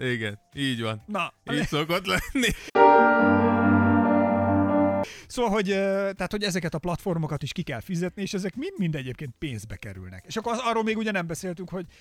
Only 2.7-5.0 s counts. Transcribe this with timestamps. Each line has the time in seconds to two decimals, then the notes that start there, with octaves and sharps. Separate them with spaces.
2.75 D4 G4 A#4
2.98 A#3
3.19 G2
3.40 A#3
3.62 G2
3.83 G2
4.05 D4
4.27 G2
4.47 G2
4.69 D4